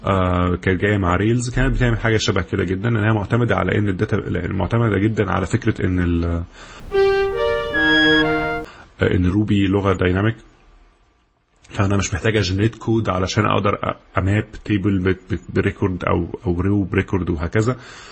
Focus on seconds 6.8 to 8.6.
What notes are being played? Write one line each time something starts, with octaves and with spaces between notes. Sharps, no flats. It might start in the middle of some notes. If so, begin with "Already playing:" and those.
G4
A#4 D5
D#3 G#6
F5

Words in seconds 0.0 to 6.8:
كانت جاية مع Rails كانت بتعمل حاجة شبه كده جدا إن هي معتمدة على إن ال data معتمدة جدا على فكرة إن ال